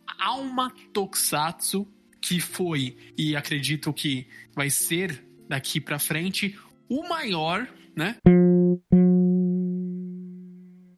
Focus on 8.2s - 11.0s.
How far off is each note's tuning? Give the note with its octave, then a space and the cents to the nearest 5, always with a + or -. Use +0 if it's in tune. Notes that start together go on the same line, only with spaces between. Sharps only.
F3 +30
F#3 -40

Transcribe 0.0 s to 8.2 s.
Alma Tokusatsu, que foi e acredito que vai ser daqui para frente o maior, né?